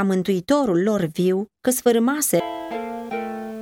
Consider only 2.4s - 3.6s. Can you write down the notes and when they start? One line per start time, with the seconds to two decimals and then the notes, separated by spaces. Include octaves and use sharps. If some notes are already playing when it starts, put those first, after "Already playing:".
Already playing: E4 A4 C5 F5 A5
2.71 A#3 A4 C5 F5 A5
3.11 A3 F4 A#4 D#5 G5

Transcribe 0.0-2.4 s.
mântuitorul lor viu, că sfârmase